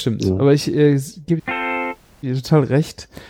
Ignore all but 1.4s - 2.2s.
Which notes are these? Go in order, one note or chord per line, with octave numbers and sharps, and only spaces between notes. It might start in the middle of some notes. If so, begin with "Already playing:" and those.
C4 F4 A4 C5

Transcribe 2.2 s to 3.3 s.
dir total recht.